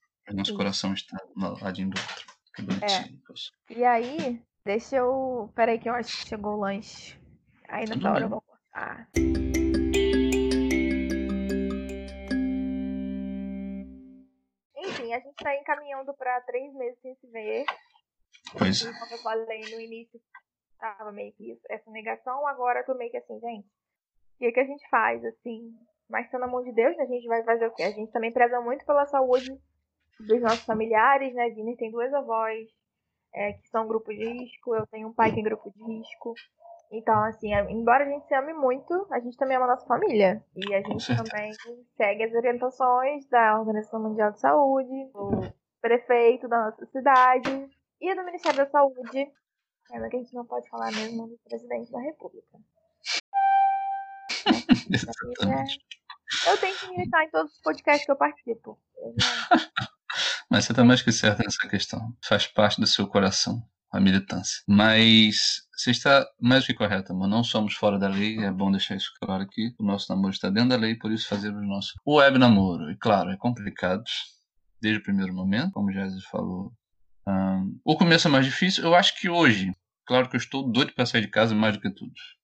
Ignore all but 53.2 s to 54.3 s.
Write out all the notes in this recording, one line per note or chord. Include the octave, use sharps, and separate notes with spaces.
G5